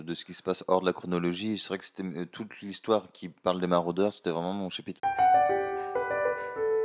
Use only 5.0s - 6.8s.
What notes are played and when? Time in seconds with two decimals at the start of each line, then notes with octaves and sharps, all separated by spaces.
5.03 G5
5.19 F#5
5.34 D5
5.49 G4
5.95 B4
6.11 D5
6.25 B4
6.56 A4